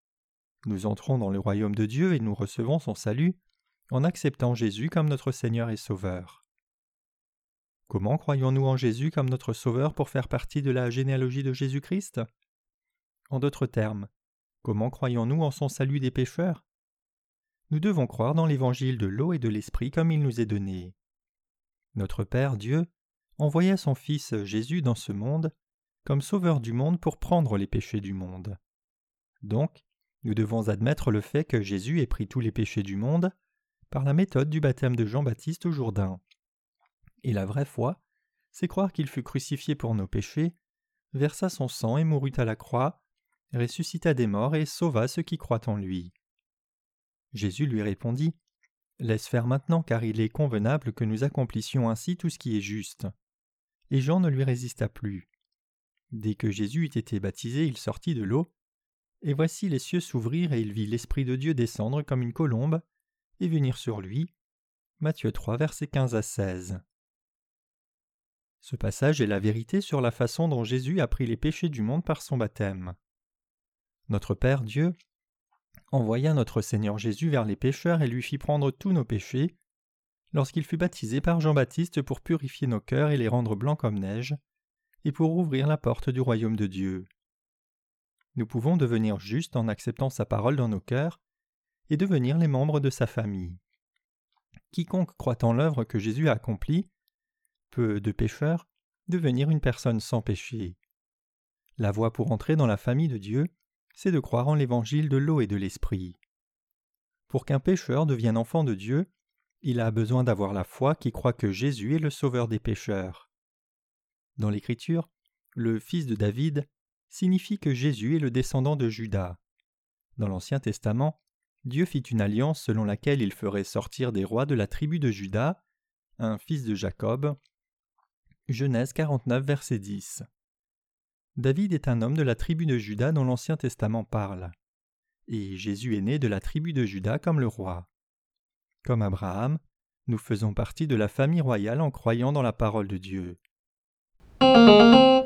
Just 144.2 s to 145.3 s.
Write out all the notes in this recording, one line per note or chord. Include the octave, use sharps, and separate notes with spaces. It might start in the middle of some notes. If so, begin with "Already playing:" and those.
C4
A#3
G#3
A#3
C4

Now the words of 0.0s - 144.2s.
Nous entrons dans le royaume de Dieu et nous recevons son salut en acceptant Jésus comme notre Seigneur et Sauveur. Comment croyons-nous en Jésus comme notre Sauveur pour faire partie de la généalogie de Jésus-Christ? En d'autres termes, comment croyons-nous en son salut des pécheurs? Nous devons croire dans l'évangile de l'eau et de l'esprit comme il nous est donné. Notre Père Dieu envoya son Fils Jésus dans ce monde comme sauveur du monde pour prendre les péchés du monde. Donc, nous devons admettre le fait que Jésus ait pris tous les péchés du monde par la méthode du baptême de Jean-Baptiste au Jourdain. Et la vraie foi, c'est croire qu'il fut crucifié pour nos péchés, versa son sang et mourut à la croix, ressuscita des morts et sauva ceux qui croient en lui. Jésus lui répondit Laisse faire maintenant, car il est convenable que nous accomplissions ainsi tout ce qui est juste. Et Jean ne lui résista plus. Dès que Jésus eut été baptisé, il sortit de l'eau, et voici les cieux s'ouvrir et il vit l'Esprit de Dieu descendre comme une colombe, et venir sur lui. Matthieu 3, versets 15 à 16. Ce passage est la vérité sur la façon dont Jésus a pris les péchés du monde par son baptême. Notre Père Dieu envoya notre Seigneur Jésus vers les pécheurs et lui fit prendre tous nos péchés, lorsqu'il fut baptisé par Jean-Baptiste pour purifier nos cœurs et les rendre blancs comme neige, et pour ouvrir la porte du royaume de Dieu. nous pouvons devenir justes en acceptant sa parole dans nos cœurs et devenir les membres de sa famille. Quiconque croit en l'œuvre que Jésus a accomplie peut, de pécheur, devenir une personne sans péché. La voie pour entrer dans la famille de Dieu, c'est de croire en l'évangile de l'eau et de l'esprit. Pour qu'un pécheur devienne enfant de Dieu, il a besoin d'avoir la foi qui croit que Jésus est le sauveur des pécheurs. Dans l'Écriture, le fils de David signifie que Jésus est le descendant de Judas. Dans l'Ancien Testament, Dieu fit une alliance selon laquelle il ferait sortir des rois de la tribu de Judas, un fils de Jacob. Genèse 49, verset 10. David est un homme de la tribu de Judas dont l'Ancien Testament parle. Et Jésus est né de la tribu de Judas comme le roi. Comme Abraham, nous faisons partie de la famille royale en croyant dans la parole de Dieu.